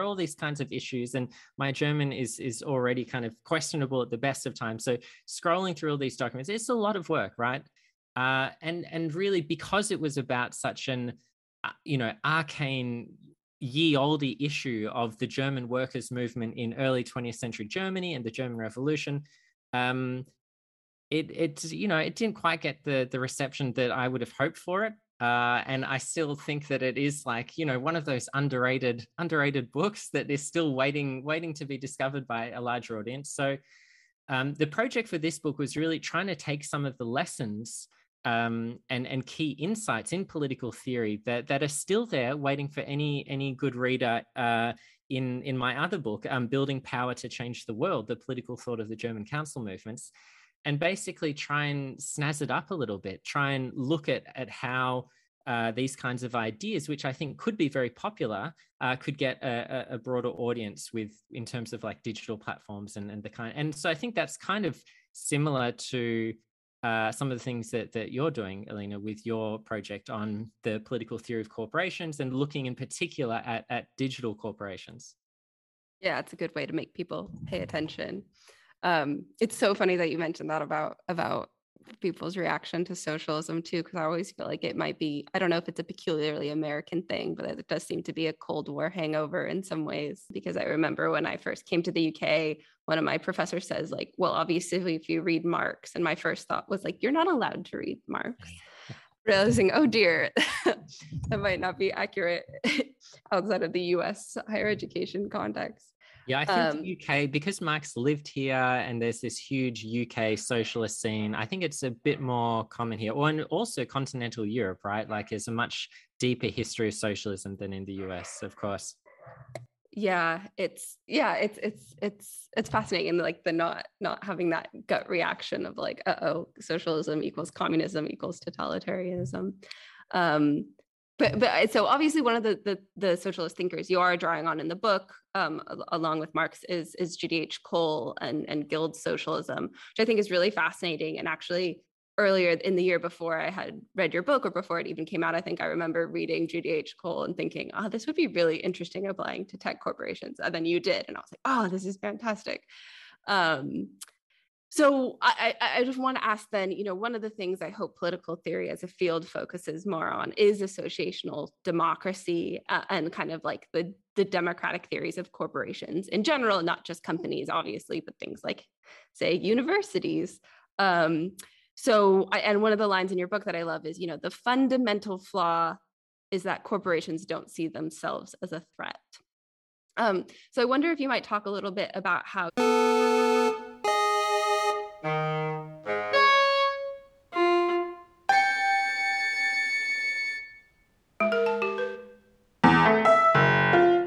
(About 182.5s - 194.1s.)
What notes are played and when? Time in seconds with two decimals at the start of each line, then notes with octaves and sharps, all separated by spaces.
182.57 B3 A4
183.84 G#4 D#5
185.04 D#3
185.86 G#2
186.14 C#5
187.34 F4
188.29 G5 A6 C#7
191.20 G#3
191.32 A#4
191.46 A5
191.62 G4
191.78 B4
192.64 E2
192.85 A3
193.05 E5
193.34 F#1
193.73 F4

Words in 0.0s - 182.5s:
are all these kinds of issues and my german is is already kind of questionable at the best of times so scrolling through all these documents it's a lot of work right uh, and and really because it was about such an uh, you know arcane ye olde issue of the german workers movement in early 20th century germany and the german revolution um, it it you know it didn't quite get the the reception that I would have hoped for it. Uh, and I still think that it is like you know one of those underrated underrated books that is still waiting waiting to be discovered by a larger audience. So um, the project for this book was really trying to take some of the lessons um, and and key insights in political theory that that are still there, waiting for any any good reader. Uh, in in my other book, um, "Building Power to Change the World: The Political Thought of the German Council Movements," and basically try and snazz it up a little bit, try and look at, at how uh, these kinds of ideas, which I think could be very popular, uh, could get a, a, broader audience with in terms of like digital platforms and, and the kind. And so I think that's kind of similar to uh, some of the things that that you're doing, Alina, with your project on the political theory of corporations and looking in particular at at digital corporations. Yeah, it's a good way to make people pay attention um, it's so funny that you mentioned that about about people's reaction to socialism too because i always feel like it might be i don't know if it's a peculiarly american thing but it does seem to be a cold war hangover in some ways because i remember when i first came to the uk one of my professors says like well obviously if you read marx and my first thought was like you're not allowed to read marx. Realizing oh dear that might not be accurate outside of the us higher education context yeah, I think um, the UK, because Marx lived here and there's this huge UK socialist scene, I think it's a bit more common here. Or and also continental Europe, right? Like there's a much deeper history of socialism than in the US, of course. Yeah, it's yeah, it's it's it's it's fascinating and like the not not having that gut reaction of like, uh oh, socialism equals communism equals totalitarianism. Um, but but so obviously one of the, the, the socialist thinkers you are drawing on in the book um, along with marx is is GDH Cole and and guild socialism which i think is really fascinating. And actually earlier in the year before i had read your book or before it even came out i think i remember reading GDH Cole and thinking oh this would be really interesting applying to tech corporations. And then you did and i was like oh this is fantastic. Um, so I, I just want to ask then, you know, one of the things I hope political theory as a field focuses more on is associational democracy uh, and kind of like the the democratic theories of corporations in general, not just companies, obviously, but things like, say, universities. Um, so, I, and one of the lines in your book that I love is, you know, the fundamental flaw is that corporations don't see themselves as a threat. Um, so I wonder if you might talk a little bit about how